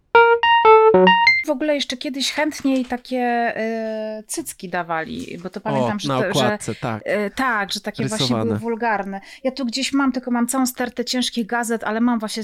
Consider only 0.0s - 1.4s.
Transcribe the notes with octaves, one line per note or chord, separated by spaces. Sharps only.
A#4
A#5
A4
F#3
A#5
C7